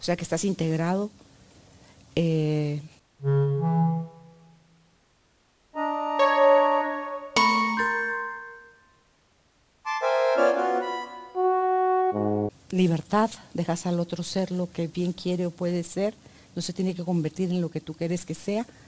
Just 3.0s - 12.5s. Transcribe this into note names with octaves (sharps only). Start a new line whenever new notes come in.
C#3
E3
D4 D#5 A#5
C#5
A3 A#5 B5 C#6
A#4 C6 G6 A6
A5 C6 D6
A#4 C5 E5 G5 G#5
B3 C#4 F4 C#5 D5 F6
B3 F4 F#4
B5
F#4
G#2